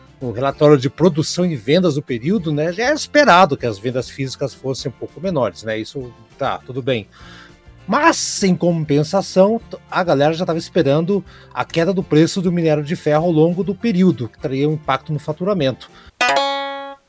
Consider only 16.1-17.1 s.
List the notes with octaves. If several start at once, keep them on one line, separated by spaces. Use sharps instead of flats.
B3
C#3
C#4